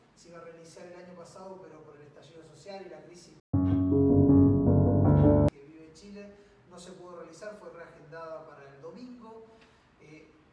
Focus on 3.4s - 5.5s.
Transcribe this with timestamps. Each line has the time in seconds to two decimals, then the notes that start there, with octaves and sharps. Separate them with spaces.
3.53 F#2
3.71 F#2
3.91 C#3
4.09 G1
4.29 F#2
4.48 F#2
4.66 G1
4.86 G1
5.05 D2
5.23 D3